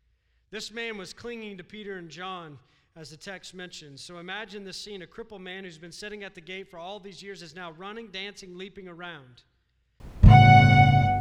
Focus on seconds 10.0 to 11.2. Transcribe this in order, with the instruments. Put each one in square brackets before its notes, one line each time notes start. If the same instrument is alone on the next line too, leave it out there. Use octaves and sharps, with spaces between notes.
[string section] G1 F#5 [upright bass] A2 C#3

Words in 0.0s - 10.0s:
This man was clinging to Peter and John as the text mentions. So imagine this scene a crippled man who's been sitting at the gate for all these years is now running, dancing, leaping around.